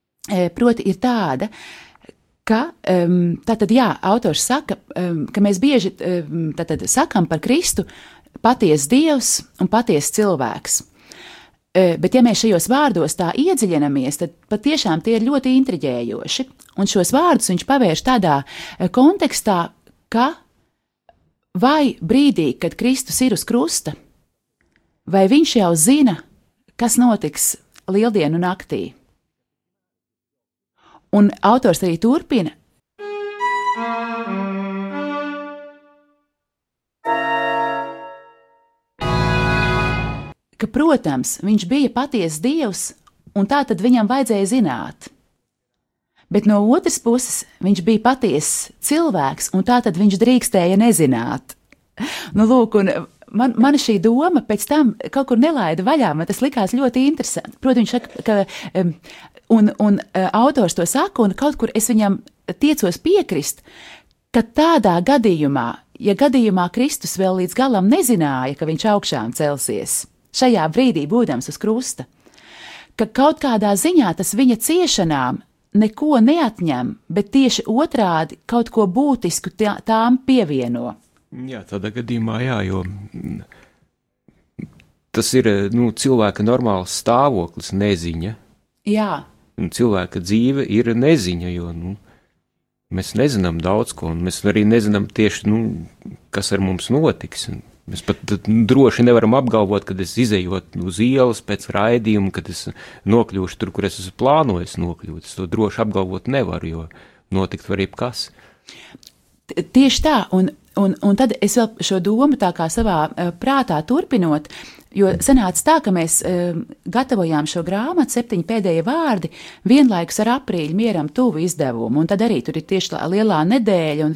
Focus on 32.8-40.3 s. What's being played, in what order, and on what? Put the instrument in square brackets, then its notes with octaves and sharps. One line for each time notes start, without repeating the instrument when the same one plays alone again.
[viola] G#4
B5
A#3
G3
D4
[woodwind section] C#3 E4 A#4 C#5 E5 A#5
[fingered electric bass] A1 D2 [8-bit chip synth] B2 F#4 E5 [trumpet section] C#4 B4 [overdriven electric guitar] G#4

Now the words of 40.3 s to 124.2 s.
ka, protams, viņš bija patiesa dievs, un tā tad viņam vajadzēja zināt. Bet no otras puses, viņš bija patiess cilvēks, un tā tad viņš drīkstēja nezināt. Nu, lūk, un man, man šī doma pēc tam kaut kur nelaida vaļā. Man tas likās ļoti interesanti. Protams, viņš saka, ka, un, un uh, autors to saka, un kaut kur es viņam tiecos piekrist, ka tādā gadījumā, ja gadījumā Kristus vēl līdz galam nezināja, ka viņš augšām celsies, šajā brīdī būdams uz krusta, ka kaut kādā ziņā tas viņa ciešanām neko neatņem, bet tieši otrādi kaut ko būtisku tā, tām pievieno. Jā, tādā gadījumā, jā, jo mm, tas ir nu, cilvēka normāls stāvoklis, neziņa. Jā. Un cilvēka dzīve ir neziņa, jo nu, mēs nezinām daudz ko, un mēs arī nezinām tieši, nu, kas ar mums notiks. Mēs pat droši nevaram apgalvot, ka es izējot uz ielas pēc raidījuma, kad es nokļūšu tur, kur es esmu plānojis nokļūt. Es to droši apgalvot nevaru, jo notikt var jebkas. Tieši tā, un, un, un tad es vēl šo domu tā kā savā uh, prātā turpinot, jo sanāca tā, ka mēs uh, gatavojām šo grāmatu, septiņi pēdējie vārdi, vienlaikus ar aprīļa mieram tuvu izdevumu, un tad arī tur ir tieši lielā nedēļa un